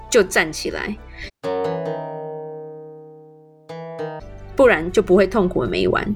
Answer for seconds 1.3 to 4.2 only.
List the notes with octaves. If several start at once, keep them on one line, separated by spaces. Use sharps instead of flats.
F#2 F#3
E3
D#3
E3
D#3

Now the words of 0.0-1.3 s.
就站起来。